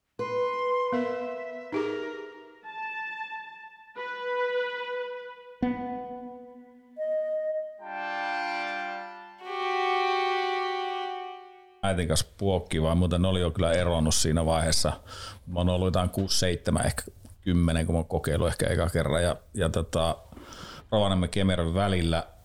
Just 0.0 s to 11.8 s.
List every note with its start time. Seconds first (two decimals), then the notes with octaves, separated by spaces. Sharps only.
0.19 B4 C6
0.92 B3 A#4 E5
1.72 D#4 G4 G#4 A#4
2.66 A5
3.97 B4
5.62 B3
6.98 D#5
7.81 G3 D4 F4 G5 A5
9.44 F#4 G4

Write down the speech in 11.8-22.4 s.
äitin kanssa puokki vai muuten ne oli jo kyllä eronnut siinä vaiheessa. Mä oon ollut jotain 6-7, ehkä 10, kun mä oon kokeillut ehkä eka kerran. Ja, ja tota, Rovaniemen Kemerin välillä